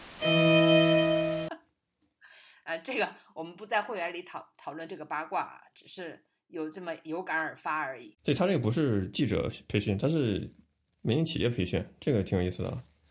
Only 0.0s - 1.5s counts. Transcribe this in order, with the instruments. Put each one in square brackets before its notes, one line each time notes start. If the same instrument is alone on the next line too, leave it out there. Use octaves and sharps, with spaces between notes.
[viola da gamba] E3 D#5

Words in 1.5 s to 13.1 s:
呃，这个我们不在会员里讨讨论这个八卦，只是有这么有感而发而已。对他这个不是记者培训，他是民营企业培训，这个挺有意思的。